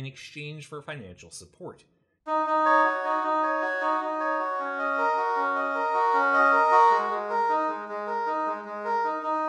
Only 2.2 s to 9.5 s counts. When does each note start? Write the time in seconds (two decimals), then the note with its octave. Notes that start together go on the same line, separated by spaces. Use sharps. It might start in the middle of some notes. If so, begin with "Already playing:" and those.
2.27 D#4
2.46 D#4
2.66 C#5
2.84 F#4
3.04 D#4
3.24 D#4
3.43 C#5
3.62 F#4
3.81 D#4
4.01 D#4
4.20 C#5
4.39 F#4
4.59 C#4
4.79 D#5
4.98 A#4
5.17 F#4
5.36 C#4
5.55 D#5
5.75 A#4
5.94 F#4
6.13 C#4
6.33 D#5
6.52 A#4
6.71 F#4
6.91 G#3
7.10 G#3
7.30 A#4
7.49 D#4
7.68 G#3
7.88 G#3
8.07 A#4
8.26 D#4
8.46 G#3
8.65 G#3
8.84 A#4
9.04 D#4
9.23 D#4